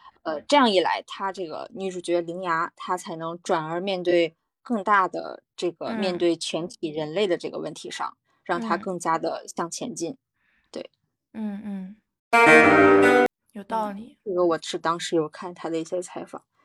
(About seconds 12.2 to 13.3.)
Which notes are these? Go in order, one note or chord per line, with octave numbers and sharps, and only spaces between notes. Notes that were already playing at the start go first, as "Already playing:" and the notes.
A#3
D#3
G2
B3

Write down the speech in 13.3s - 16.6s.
有道理。这个我是当时有看他的一些采访，